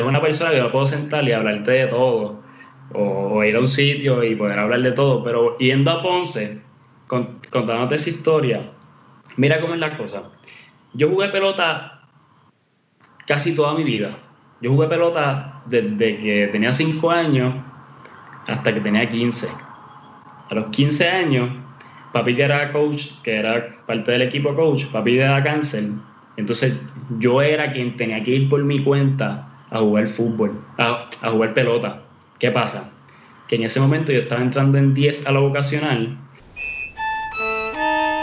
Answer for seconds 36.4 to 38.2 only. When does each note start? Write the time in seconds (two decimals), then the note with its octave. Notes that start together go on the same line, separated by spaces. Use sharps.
36.58 D#7 E7
36.97 A5
37.34 A3 E6
37.74 D#4 A5